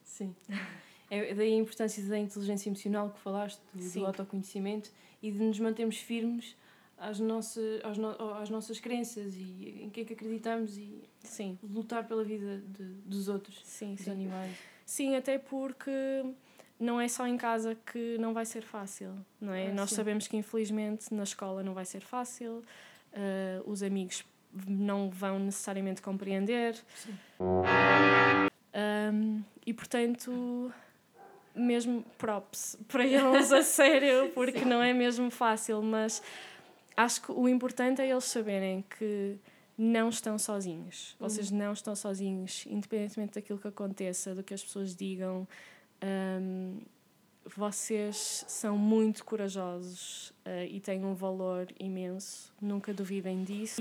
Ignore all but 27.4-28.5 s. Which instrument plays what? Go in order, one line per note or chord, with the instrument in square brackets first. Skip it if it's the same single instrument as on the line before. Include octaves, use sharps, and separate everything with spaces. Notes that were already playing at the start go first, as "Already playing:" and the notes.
Already playing: [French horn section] F#2
[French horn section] G2 [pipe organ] B2 F#3 C#4 G4
[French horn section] G2